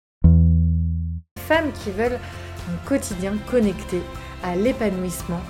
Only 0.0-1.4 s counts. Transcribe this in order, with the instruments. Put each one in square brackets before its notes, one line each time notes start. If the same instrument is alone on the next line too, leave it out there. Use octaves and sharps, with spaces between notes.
[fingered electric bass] E2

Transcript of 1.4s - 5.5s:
femmes qui veulent un quotidien connecté à l'épanouissement